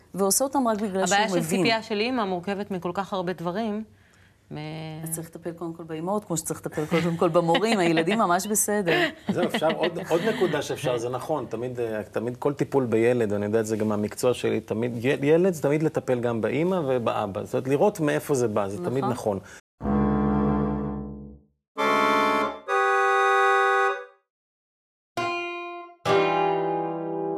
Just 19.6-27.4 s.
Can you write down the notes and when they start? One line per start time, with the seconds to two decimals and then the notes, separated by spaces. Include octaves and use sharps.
19.81 C#2 D3
21.78 D2 G#3 C#4 A4 C6 D6
22.68 G4 B4 C#5 D#6
25.17 F4
26.05 E3 G3 D#4 F4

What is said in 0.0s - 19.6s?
ועושה אותם רק בגלל שהוא הבעיה מבין. של ציפייה של אימא מורכבת מכל כך הרבה דברים. אז צריך לטפל קודם כל באימהות, כמו שצריך לטפל קודם כל במורים, הילדים ממש בסדר. זהו, אפשר, עוד, עוד נקודה שאפשר, זה נכון, תמיד, אה, תמיד כל טיפול בילד, ואני יודע את זה גם מהמקצוע שלי, תמיד, ילד זה תמיד לטפל גם באימא ובאבא, זאת אומרת, לראות מאיפה זה בא, זה נכון. תמיד נכון.